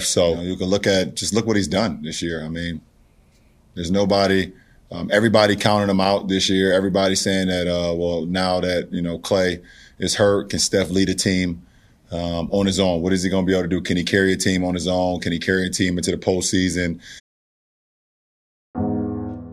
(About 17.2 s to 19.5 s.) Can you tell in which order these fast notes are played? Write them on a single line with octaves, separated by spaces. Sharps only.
E2 G#2 G#3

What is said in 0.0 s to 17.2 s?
So you, know, you can look at just look what he's done this year. I mean, there's nobody. Um, everybody counting him out this year. Everybody saying that, uh, well, now that you know Clay is hurt, can Steph lead a team um, on his own? What is he going to be able to do? Can he carry a team on his own? Can he carry a team into the postseason?